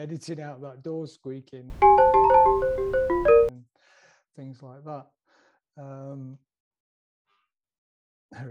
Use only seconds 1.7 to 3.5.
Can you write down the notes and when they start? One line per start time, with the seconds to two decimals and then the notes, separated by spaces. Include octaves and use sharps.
1.82 G4 G#5
1.98 C5 A5
2.14 G4 A5
2.24 A#5
2.30 C5 A5
2.46 G4
2.62 C5
2.78 G4
2.93 C5
3.10 F4
3.25 A#4 D5